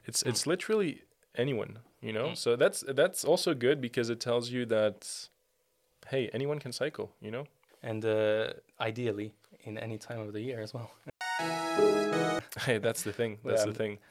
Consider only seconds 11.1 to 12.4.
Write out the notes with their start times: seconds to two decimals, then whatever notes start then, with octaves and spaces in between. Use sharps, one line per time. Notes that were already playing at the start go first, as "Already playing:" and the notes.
11.21 F#5 A#5
11.39 E3 E5 G#5
11.76 G#3 D#4 G#4
12.11 E3 D#5 F#5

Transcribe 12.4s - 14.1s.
hey, that's the thing. That's the thing.